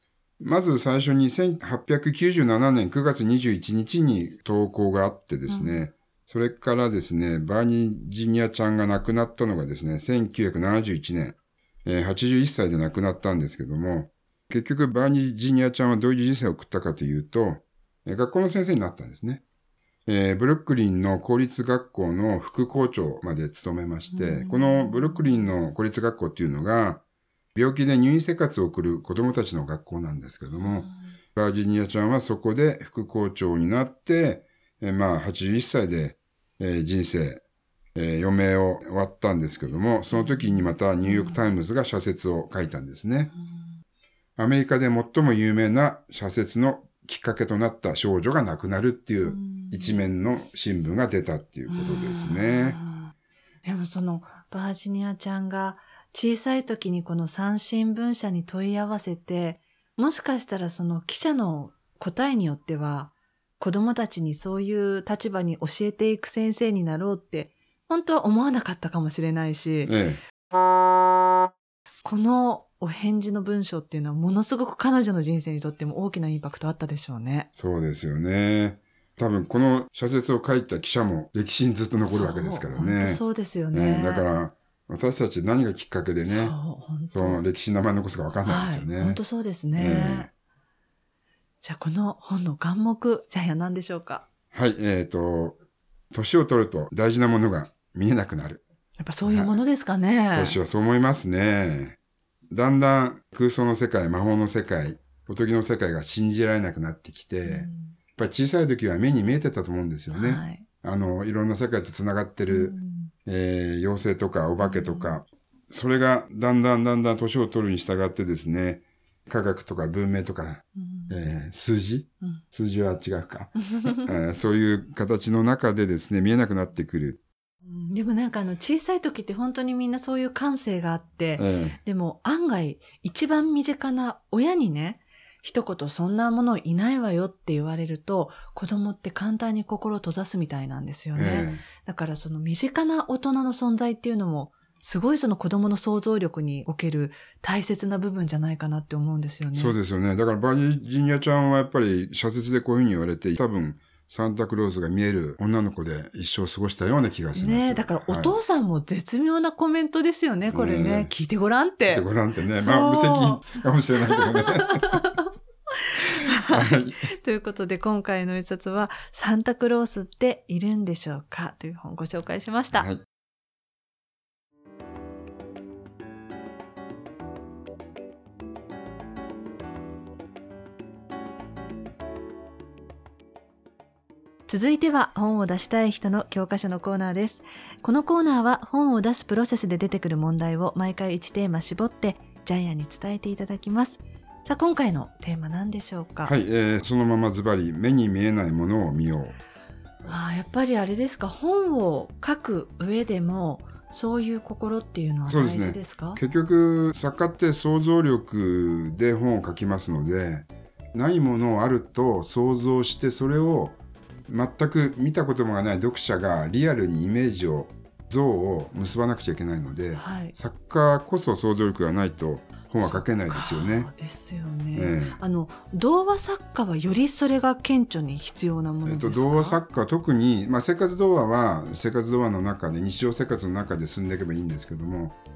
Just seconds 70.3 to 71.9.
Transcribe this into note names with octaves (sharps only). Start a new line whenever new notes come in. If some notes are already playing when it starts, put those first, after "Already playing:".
F#3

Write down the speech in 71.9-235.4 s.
このお返事の文章っていうのはものすごく彼女の人生にとっても大きなインパクトあったでしょうね。そうですよね。多分この社説を書いた記者も歴史にずっと残るわけですからね当。そうですよねね。だから私たち何がきっかけでね、その歴史に名前残すか分かんないですよね。はい、本当そうですね。ええじゃあこの本の眼目、ジャイアン何でしょうかはい、えっ、と、年を取ると大事なものが見えなくなる。やっぱそういうものですかね。私はそう思いますね。だんだん空想の世界、魔法の世界、おとぎの世界が信じられなくなってきて、やっぱり小さい時は目に見えてたと思うんですよね。はい。あの、いろんな世界と繋がってる、うんえー妖精とかお化けとか、それがだんだんだんだん年を取るに従ってですね、科学とか文明とか、うん。えー数字、うん。数字は違うか、 えーそういう形の中でですね、見えなくなってくる。うん。でもなんかあの小さい時って本当にみんなそういう感性があって、え。でも案外一番身近な親にね、一言そんなものいないわよって言われると、子供って簡単に心を閉ざすみたいなんですよーね。だからその身近な大人の存在っていうのも、すごいその子供の想像力における大切な部分じゃないかなって思うんですよね。そうですよね。だからバージニアちゃんはやっぱり社説でこういうふうに言われて、多分サンタクロースが見える女の子で一生過ごしたような気がします。ねえだからおはい父さんも絶妙なコメントですよね、これね。ねえ聞いてごらんってで。ご覧ってね、まあ無責任かもしれないけどね。はい。ということで今回の一冊は、サンタクロースっているんでしょうかという本をご紹介しました。はい。続いては本を出したい人の教科書のコーナーです。このコーナーは本を出すプロセスで出てくる問題を毎回1テーマ絞ってジャイアンに伝えていただきます。さあ今回のテーマ何でしょうか、はい、えーそのままズバリ、目に見えないものを見よう。ああやっぱりあれですか？本を書く上でもそういう心っていうのは大そうですね。事ですか？結局、作家って想像力で本を書きますので、ないものをあると想像して、それを全く見たこともない読者がリアルにイメージを、像を結ばなくちゃいけないので、はい。作家こそ想像力がないと本は書けないですよね。ですよね。ええあの童話作家はよりそれが顕著に必要なものえっと、ですか。童話作家特に、まあ、生活童話は生活童話の中で日常生活の中で進んでいけばいいんですけども